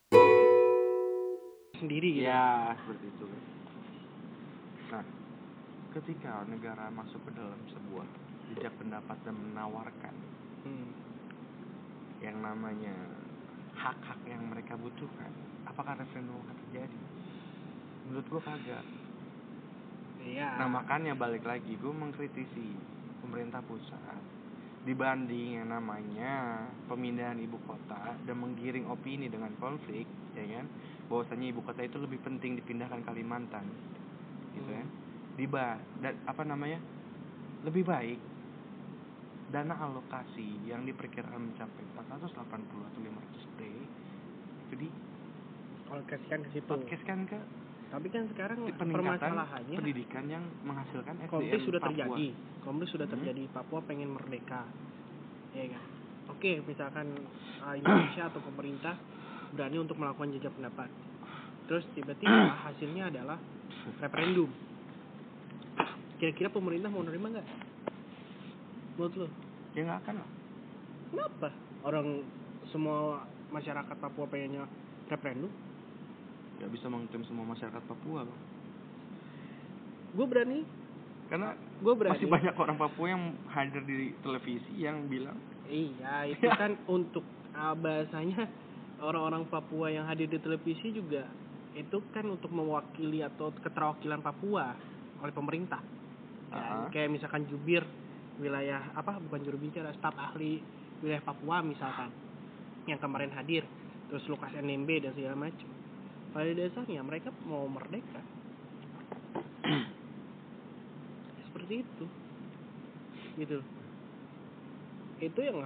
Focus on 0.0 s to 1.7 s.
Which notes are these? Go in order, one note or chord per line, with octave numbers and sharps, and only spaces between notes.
F#4 A4 B4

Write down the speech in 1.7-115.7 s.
sendiri gitu. ya seperti itu nah ketika negara masuk ke dalam sebuah jejak pendapat dan menawarkan Hmm. yang namanya hak-hak yang mereka butuhkan apakah referendum akan terjadi menurut gua kagak Iya. Nah makanya balik lagi gue mengkritisi pemerintah pusat dibanding yang namanya pemindahan ibu kota dan menggiring opini dengan konflik ya kan? Bahwasanya ibu kota itu lebih penting dipindahkan Kalimantan gitu ya. Diba dan apa namanya? Lebih baik dana alokasi yang diperkirakan mencapai 480 atau 500 t itu di kalau kasihkan ke situ. podcastkan ke Tapi kan sekarang permasalahannya pendidikan yang menghasilkan SDM konflik sudah Papua. terjadi. Konflik sudah Hmm. terjadi. Papua pengen merdeka. Ya kan? Oke, misalkan uh, Indonesia atau pemerintah berani untuk melakukan jejak pendapat. Terus tiba-tiba hasilnya adalah referendum. Kira-kira pemerintah mau nerima nggak? Menurut lo? ya nggak akan lah Kenapa? Orang semua masyarakat Papua pengennya referendum? Nggak bisa mengklaim semua masyarakat Papua bang. Gue berani. karena Gue berani. masih banyak orang Papua yang hadir di televisi yang bilang Iya, itu kan untuk uh, bahasanya orang-orang Papua yang hadir di televisi juga itu kan untuk mewakili atau keterwakilan Papua oleh pemerintah. Ah. Kan? Kayak misalkan jubir wilayah apa bukan juru bicara staf ahli wilayah Papua misalkan yang kemarin hadir terus Lukas NMB dan segala macam. Pada dasarnya mereka mau merdeka. Seperti itu. Gitu. Itu yang